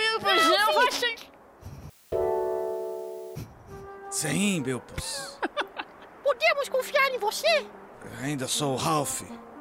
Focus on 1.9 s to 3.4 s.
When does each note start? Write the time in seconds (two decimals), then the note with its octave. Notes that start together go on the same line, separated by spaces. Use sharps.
2.12 F#4 G4 A4 B4 D5 E5